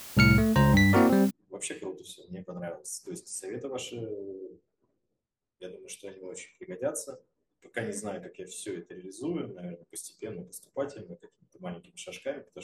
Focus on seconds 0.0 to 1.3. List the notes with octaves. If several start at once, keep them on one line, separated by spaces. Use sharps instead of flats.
C2 A2 F6 C#7
A3
C#2 C5 A#5
G2 B6
A#3 C4 E4 F#4 A#4 D5
G3 C4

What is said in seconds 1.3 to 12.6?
вообще круто все, мне понравилось. То есть советы ваши, я думаю, что они очень пригодятся. Пока не знаю, как я все это реализую, наверное, постепенно, поступательно, какими-то маленькими шажками, потому